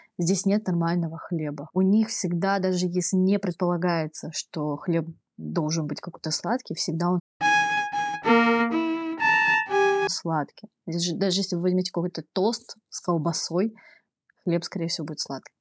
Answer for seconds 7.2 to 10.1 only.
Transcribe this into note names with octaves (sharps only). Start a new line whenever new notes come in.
G#5
G#5
A#3 A#4
E4
A5 A#5
G4 G#5